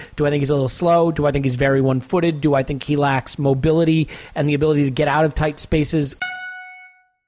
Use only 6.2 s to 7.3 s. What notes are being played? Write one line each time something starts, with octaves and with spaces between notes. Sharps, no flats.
F#5